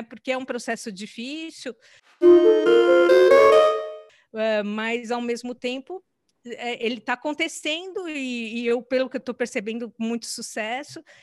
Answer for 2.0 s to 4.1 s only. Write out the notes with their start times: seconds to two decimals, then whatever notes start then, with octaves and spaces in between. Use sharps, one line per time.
2.22 D#4 F4
2.44 A4
2.66 F4 A#4
2.87 C5
3.09 F#4 C5
3.28 A#4 C#5
3.37 A4
3.52 D#5